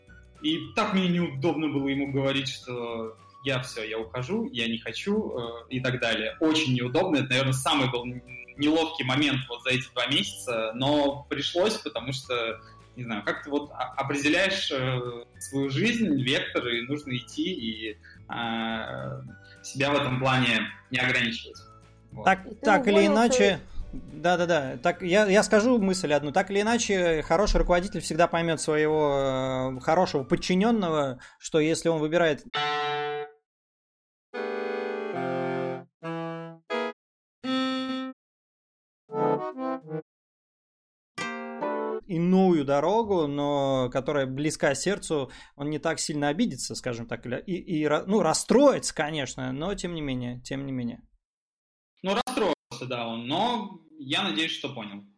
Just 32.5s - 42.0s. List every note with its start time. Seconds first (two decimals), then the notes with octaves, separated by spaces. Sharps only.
32.55 A4 F#5
34.35 A3 B3 D4 G4 G#4
35.14 C3 F3
36.03 E3
36.70 A#3 E4 G#4 B4
37.45 C4
39.11 D3 E3 F3 G#3 B3 A4
39.36 D#4 F#4
39.54 E3 C4
39.84 D#3 E3
41.18 A#3 G4 C5
41.61 A3 D4 F#4 A4 B4